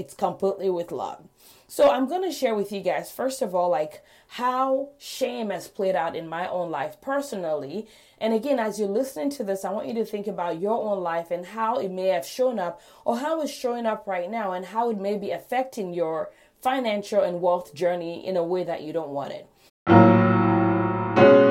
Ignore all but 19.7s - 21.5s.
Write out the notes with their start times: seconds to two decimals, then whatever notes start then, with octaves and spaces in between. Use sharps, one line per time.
19.87 A#1 A2 F#3 A#3
21.16 B2 G#3 C#4 F#4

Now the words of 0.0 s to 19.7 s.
It's completely with love. So I'm going to share with you guys, first of all, like how shame has played out in my own life personally. And again, as you're listening to this, I want you to think about your own life and how it may have shown up or how it's showing up right now and how it may be affecting your financial and wealth journey in a way that you don't want it.